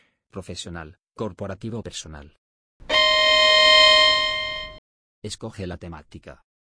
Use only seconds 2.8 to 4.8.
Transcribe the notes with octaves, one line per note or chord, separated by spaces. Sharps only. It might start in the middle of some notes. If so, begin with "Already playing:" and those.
D#5 C6